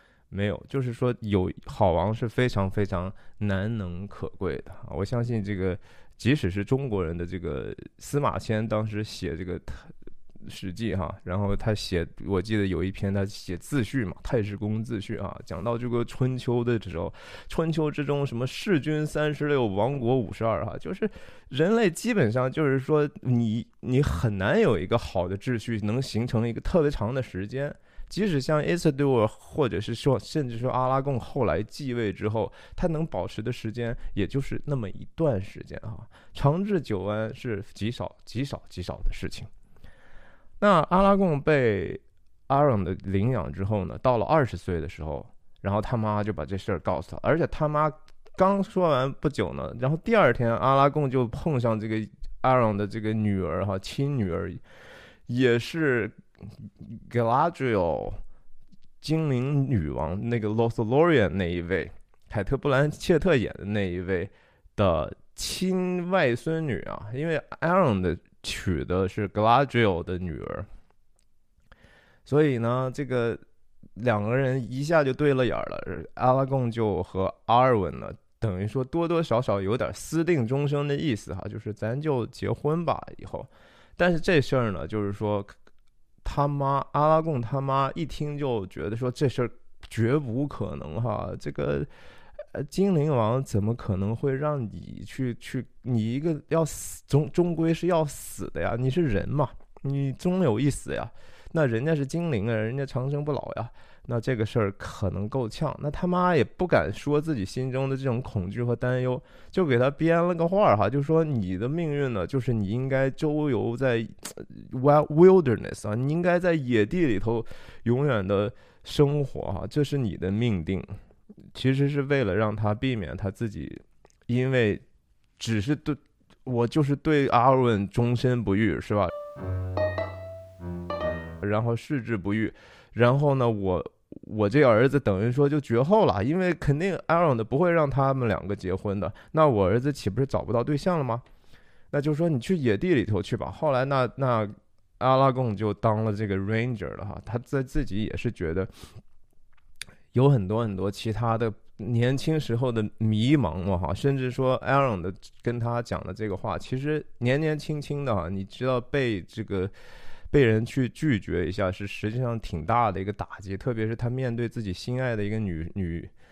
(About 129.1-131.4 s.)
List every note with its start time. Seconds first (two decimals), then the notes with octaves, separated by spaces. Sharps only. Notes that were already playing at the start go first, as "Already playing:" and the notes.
Already playing: D5
129.36 F#2
129.77 D#5
129.98 E5
130.60 F2
130.90 D5
131.01 E2 D#5